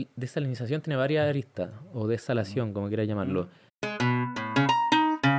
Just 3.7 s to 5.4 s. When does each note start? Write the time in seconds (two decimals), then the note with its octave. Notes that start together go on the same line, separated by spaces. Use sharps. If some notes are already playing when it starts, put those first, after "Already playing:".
3.83 G#3
4.00 B2
4.36 A2
4.56 C#3
4.69 A#5
4.92 D#4
5.23 C#3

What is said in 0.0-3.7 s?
desalinización tiene varias aristas, o desalación, como quiera llamarlo.